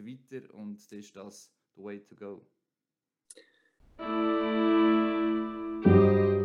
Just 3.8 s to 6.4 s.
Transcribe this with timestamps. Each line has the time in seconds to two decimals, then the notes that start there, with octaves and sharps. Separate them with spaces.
4.02 A3 E4 D5
5.85 G2 F#3 G3 G4 C5 D#5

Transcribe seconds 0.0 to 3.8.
weiter und das ist das the way to go.